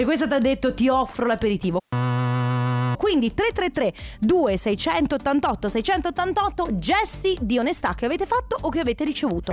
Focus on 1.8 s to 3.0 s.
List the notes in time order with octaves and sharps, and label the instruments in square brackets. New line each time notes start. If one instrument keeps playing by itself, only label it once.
[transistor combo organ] B2